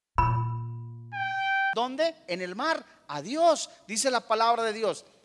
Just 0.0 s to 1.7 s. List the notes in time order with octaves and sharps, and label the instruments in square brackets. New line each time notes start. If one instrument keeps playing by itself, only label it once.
[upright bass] A#2 [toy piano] B5
[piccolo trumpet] G5